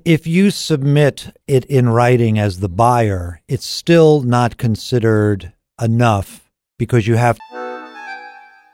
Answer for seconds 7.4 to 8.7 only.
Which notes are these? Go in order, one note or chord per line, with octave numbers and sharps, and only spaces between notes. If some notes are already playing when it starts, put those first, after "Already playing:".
Already playing: A5
B3 D#4 F#4 A4
A5
G#5
G5